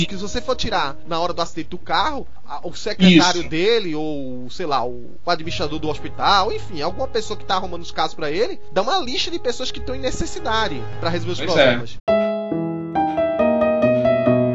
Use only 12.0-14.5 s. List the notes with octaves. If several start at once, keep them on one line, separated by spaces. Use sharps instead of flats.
G#3 E5
E3
D#4 G5
E5
A#3 D#5
D#5
B2 D#5
E5
B2 D#5